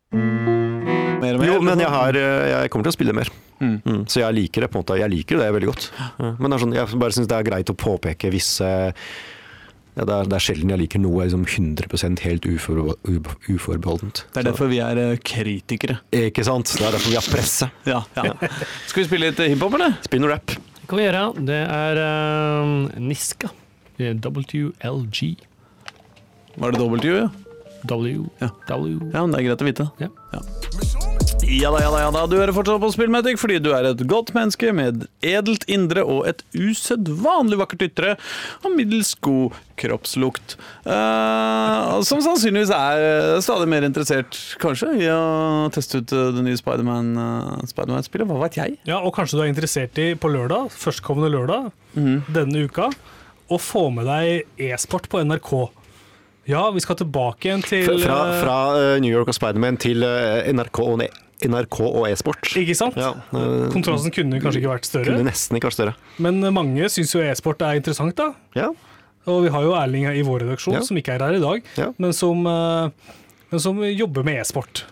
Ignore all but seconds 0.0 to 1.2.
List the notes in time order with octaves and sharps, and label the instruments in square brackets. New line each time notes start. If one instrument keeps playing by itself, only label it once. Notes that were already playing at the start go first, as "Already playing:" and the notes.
[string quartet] A#2 [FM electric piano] A3
[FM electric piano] F4
[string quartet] E3 F#3 B3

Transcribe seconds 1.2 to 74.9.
mer? og mer Jo, men jeg, har, eh, jeg kommer til å spille mer. Mm. Mm, så jeg liker det på en måte. Jeg liker det veldig godt. Ja. Men det er sånn, jeg bare syns det er greit å påpeke visse ja, det, er, det er sjelden jeg liker noe liksom 100% helt uforbe- uforbeholdent. Det er derfor vi er eh, kritikere. Ikke sant? Det er derfor vi har presse. Ja, ja. Skal vi spille litt hiphop, eller? Spinn og rap. Det kan vi gjøre. Det er uh, Niska. WLG. Var det W, ja? W. Ja. W. Ja, men det er greit å vite. Ja. Ja. Ja da, ja da, ja da. Du hører fortsatt på Spillmatic fordi du er et godt menneske med edelt indre og et usedvanlig vakkert ytre og middels god kroppslukt. Uh, som sannsynligvis er eh, stadig mer interessert, kanskje, i å teste ut eh, det nye Spiderman, uh, Spider spillet Hva vet jeg? Ja, og kanskje du er interessert i på lørdag, førstkommende lørdag denne uka, å få med deg e-sport på NRK. Ja, vi skal tilbake igjen til Fra, eh, fra eh, New York og Spiderman til eh, NRK og, Ned. NRK og e-sport. Ikke sant? Ja, øh, Kontrasten kunne kanskje ikke vært større, kunne nesten ikke vært større. men mange syns jo e-sport er interessant, da. Ja, Og vi har jo Erling i vår redaksjon, Ja. som ikke er her i dag, Ja. men, som, eh, men som jobber med e-sport.